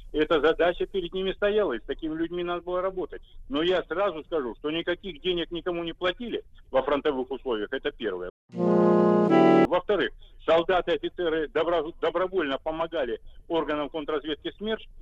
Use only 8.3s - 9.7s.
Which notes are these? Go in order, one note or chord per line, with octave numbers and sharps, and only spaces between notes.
A#2 F3 G#3
D3 F#3 B3 E4 G4